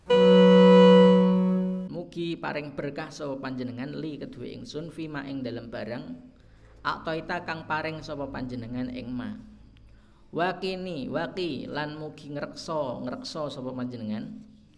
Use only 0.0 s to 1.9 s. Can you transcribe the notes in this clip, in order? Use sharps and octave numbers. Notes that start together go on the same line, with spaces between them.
F#3 B4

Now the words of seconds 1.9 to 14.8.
mugi paring berkah sapa panjenengan li kedue ingsun fima ing dalem barang Aktoita kang paring sapa panjenengan ing ma. Wakini waki lan mugi ngrekso ngrekso sapa panjenengan.